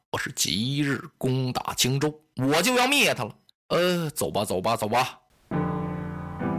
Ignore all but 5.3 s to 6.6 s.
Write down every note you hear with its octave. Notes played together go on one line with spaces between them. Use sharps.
F1 F2 D3
C3 E3 G3 B3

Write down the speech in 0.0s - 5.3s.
我是即日攻打青州，我就要灭他了。呃，走吧，走吧，走吧。